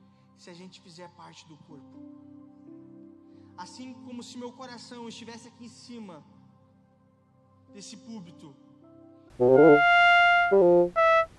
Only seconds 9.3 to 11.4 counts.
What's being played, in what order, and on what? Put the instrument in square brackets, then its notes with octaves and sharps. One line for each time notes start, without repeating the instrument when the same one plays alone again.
[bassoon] B2
C3
[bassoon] D3 [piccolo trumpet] F5
[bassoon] E3
D3
G3
F3
[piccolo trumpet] E5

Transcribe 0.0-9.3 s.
se a gente fizer parte do corpo. Assim como se meu coração estivesse aqui em cima desse púlpito,